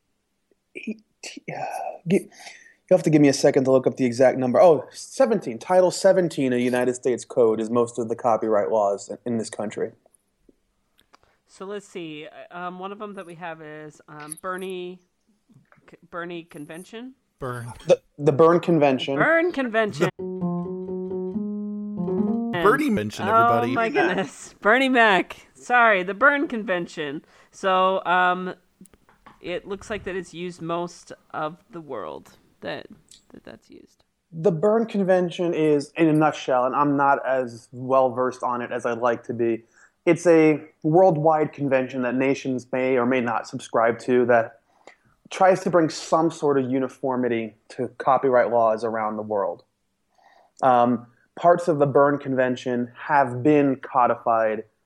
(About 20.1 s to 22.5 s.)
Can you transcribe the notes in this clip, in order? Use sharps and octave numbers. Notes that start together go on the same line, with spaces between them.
F#3
F3
F#3
F#3
F#3
G#3
F3
F#3
G#3
A#3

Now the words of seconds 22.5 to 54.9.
The Bernie mention, everybody. Oh my goodness, Bernie Mac. Sorry, the Bern Convention. So, um, it looks like that it's used most of the world that that that's used. the Berne Convention is, in a nutshell, and I'm not as well versed on it as I'd like to be. It's a worldwide convention that nations may or may not subscribe to that tries to bring some sort of uniformity to copyright laws around the world. Um, parts of the Berne Convention have been codified